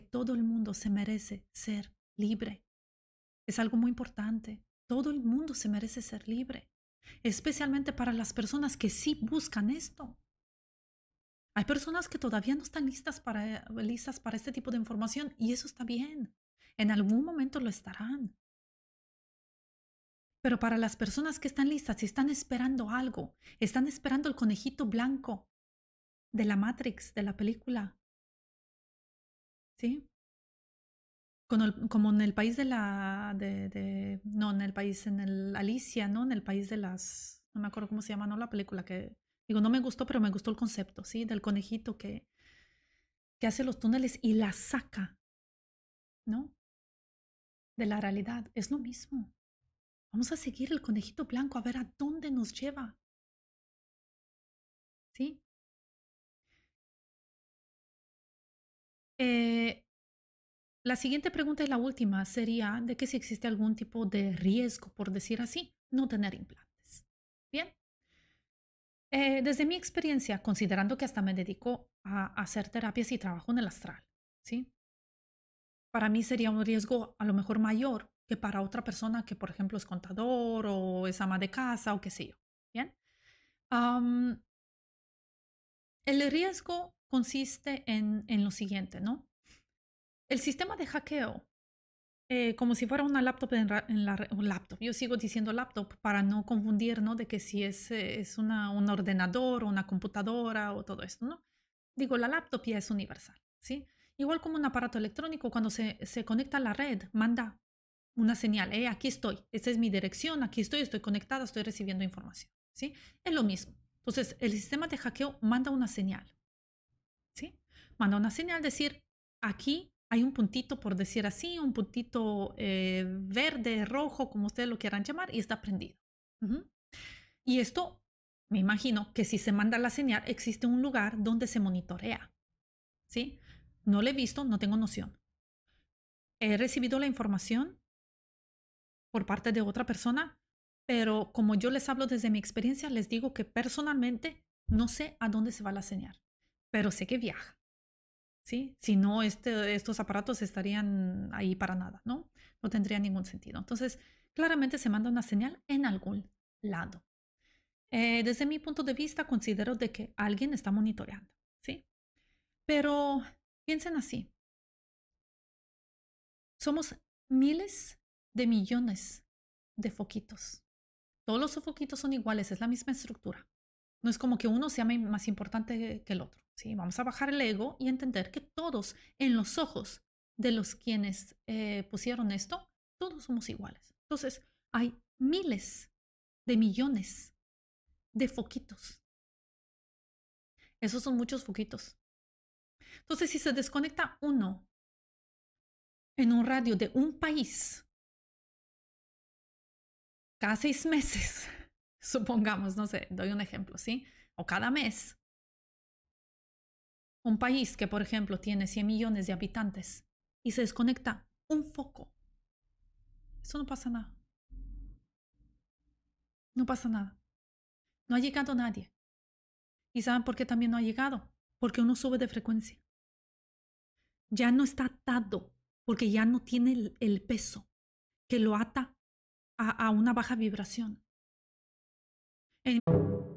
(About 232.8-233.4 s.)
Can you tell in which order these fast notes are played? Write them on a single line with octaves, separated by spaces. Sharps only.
E3 C#3 G2